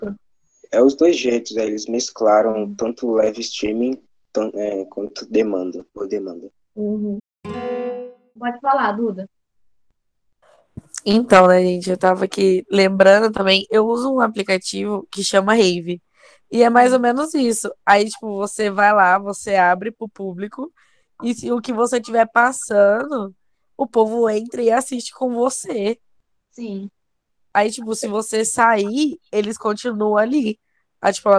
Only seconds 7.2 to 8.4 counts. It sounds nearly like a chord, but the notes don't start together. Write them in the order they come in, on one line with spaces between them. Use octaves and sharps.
G#3 A#3 B3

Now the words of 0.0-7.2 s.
isso. É os dois jeitos, né? eles mesclaram tanto live streaming tan- é, quanto demanda, por demanda. Uhum.